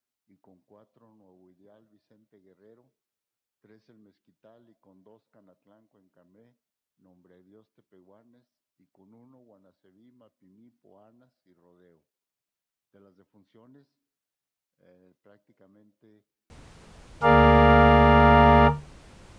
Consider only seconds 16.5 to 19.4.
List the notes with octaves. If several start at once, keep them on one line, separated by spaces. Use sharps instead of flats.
D2 A#3 G#4 A#4 D5 F5